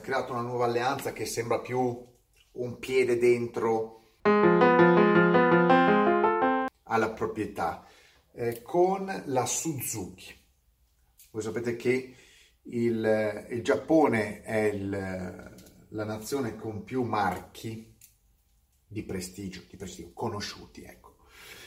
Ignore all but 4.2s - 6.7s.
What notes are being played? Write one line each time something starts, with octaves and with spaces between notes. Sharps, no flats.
G#3
F3
B3
F3
G#3
F3
B3
F3
C4
G#3
F4
A4
C4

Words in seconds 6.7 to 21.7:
alla proprietà, eh, con la Suzuki. Voi sapete che il, il Giappone è il, la nazione con più marchi di prestigio, di prestigio conosciuti, ecco.